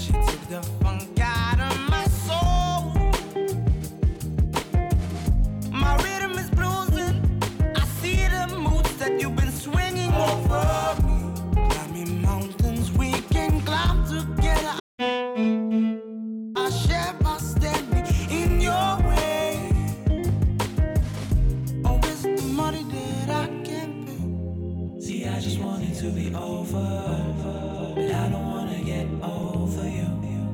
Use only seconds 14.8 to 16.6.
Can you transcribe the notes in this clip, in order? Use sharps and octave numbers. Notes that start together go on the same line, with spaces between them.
B3
A3
A3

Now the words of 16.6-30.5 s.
I share my standing in your way. The money that I can't pay. See, I just want it to be over, but I don't wanna get over you.